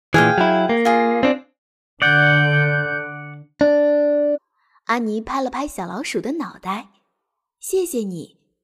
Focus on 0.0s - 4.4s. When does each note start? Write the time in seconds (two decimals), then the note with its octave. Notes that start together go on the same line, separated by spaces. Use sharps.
0.14 A#2 E3 G#4 F5 G5
0.38 F#3 E4
0.69 A#3
0.85 F4 G#4
1.23 C4 D4
2.02 D3 D5 F#5 G6
3.61 D4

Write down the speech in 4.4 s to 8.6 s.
安妮拍了拍小老鼠的脑袋，“谢谢你。”